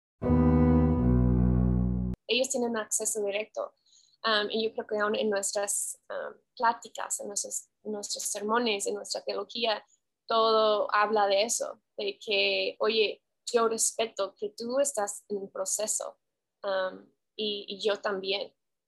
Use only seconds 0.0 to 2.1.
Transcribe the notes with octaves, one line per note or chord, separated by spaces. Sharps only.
D#2 B3
B1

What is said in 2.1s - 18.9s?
ellos tienen acceso directo. y yo creo que aún en nuestras pláticas, en nuestros, nuestros sermones, en nuestra teología, todo habla de eso, de que, oye, yo respeto que tú estás en un proceso y, yo también.